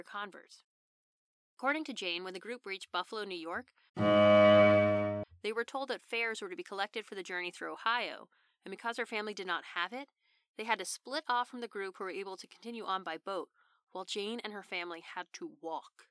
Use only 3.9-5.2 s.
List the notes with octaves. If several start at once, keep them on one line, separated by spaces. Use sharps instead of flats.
G#2